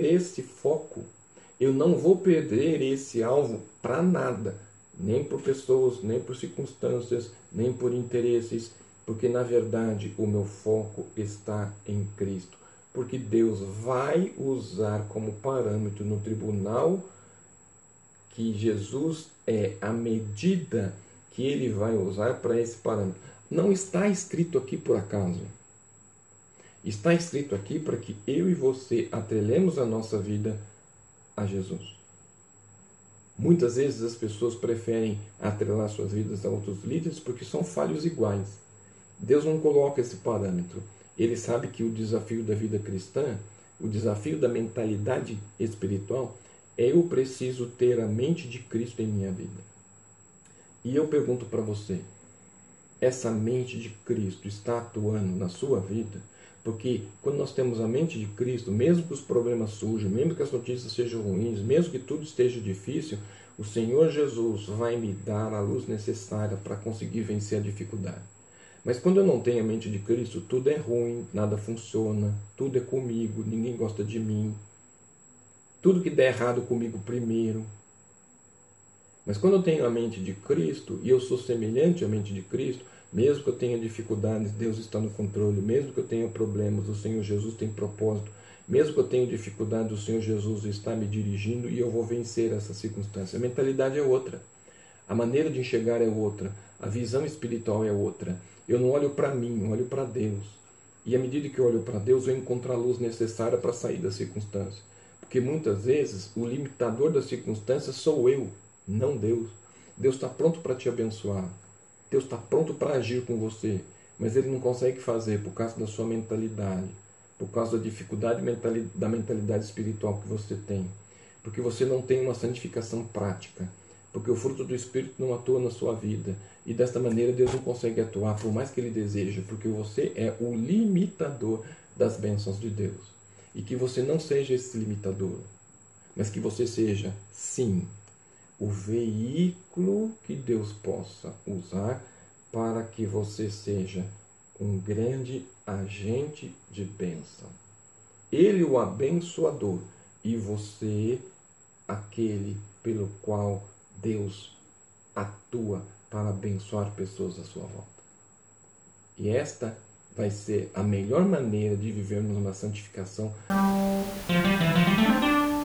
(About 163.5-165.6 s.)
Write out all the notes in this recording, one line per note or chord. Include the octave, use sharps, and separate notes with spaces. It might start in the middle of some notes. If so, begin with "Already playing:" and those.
Already playing: G3
F3
G3
E3
F3
G3
A3
D4
C4
D4